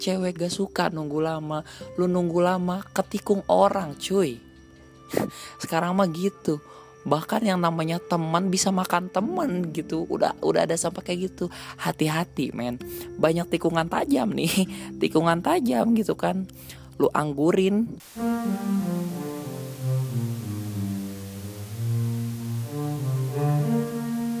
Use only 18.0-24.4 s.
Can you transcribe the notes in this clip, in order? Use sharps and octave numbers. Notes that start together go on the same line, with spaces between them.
A#3
G3
F3
D3
C3
C3
A#2
G#2
G2
G#2
A#2
A#2
D3
C3
D3
A#3
A#3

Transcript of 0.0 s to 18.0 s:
cewek gak suka nunggu lama. Lu nunggu lama ketikung orang cuy. Sekarang mah gitu. Bahkan yang namanya teman bisa makan teman gitu. Udah udah ada sampai kayak gitu. Hati-hati men. Banyak tikungan tajam nih. Tikungan tajam gitu kan. Lu anggurin